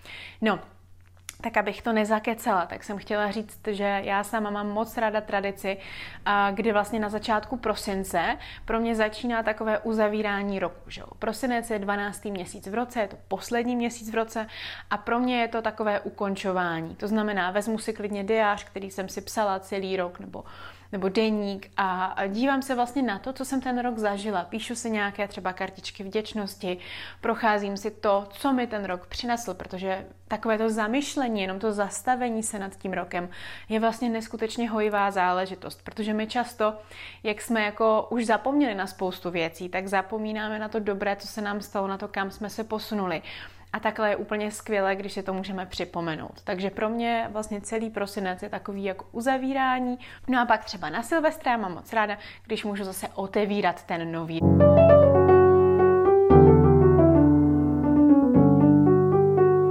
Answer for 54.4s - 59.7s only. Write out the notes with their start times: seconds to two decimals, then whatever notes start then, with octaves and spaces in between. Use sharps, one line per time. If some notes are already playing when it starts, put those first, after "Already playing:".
Already playing: F#2 C#3 E3
54.60 D5
54.77 E5
54.89 D5
55.03 C#5
55.15 F#4
55.28 F#4
55.79 F#4
56.05 G4
56.30 E2 D3 G4
56.47 A4
56.64 G4
56.81 F#4
56.98 E4
57.15 D4
57.83 D4
57.96 D4
58.09 C#4
58.22 B3
58.34 G2 D3 C#4
58.60 D4
58.86 F#4
59.12 G4
59.37 F#4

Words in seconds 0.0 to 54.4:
No, tak abych to nezakecela, tak jsem chtěla říct, že já sama mám moc ráda tradici, kdy vlastně na začátku prosince pro mě začíná takové uzavírání roku. Že? Prosinec je 12. měsíc v roce, je to poslední měsíc v roce a pro mě je to takové ukončování. To znamená, vezmu si klidně diář, který jsem si psala celý rok, nebo nebo deník a dívám se vlastně na to, co jsem ten rok zažila. Píšu si nějaké třeba kartičky vděčnosti, procházím si to, co mi ten rok přinesl, protože takové to zamyšlení, jenom to zastavení se nad tím rokem je vlastně neskutečně hojivá záležitost, protože my často, jak jsme jako už zapomněli na spoustu věcí, tak zapomínáme na to dobré, co se nám stalo, na to, kam jsme se posunuli. A takhle je úplně skvělé, když si to můžeme připomenout. Takže pro mě vlastně celý prosinec je takový jako uzavírání. No a pak třeba na Silvestra mám moc ráda, když můžu zase otevírat ten nový